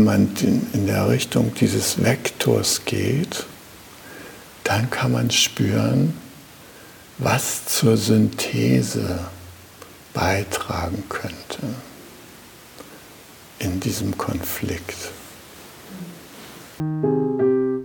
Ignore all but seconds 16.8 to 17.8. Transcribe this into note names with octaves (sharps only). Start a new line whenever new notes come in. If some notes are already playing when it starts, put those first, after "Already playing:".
Already playing: D#3
C3 G#4
C3 G4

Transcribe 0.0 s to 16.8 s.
man in der Richtung dieses Vektors geht, dann kann man spüren, was zur Synthese beitragen könnte in diesem Konflikt.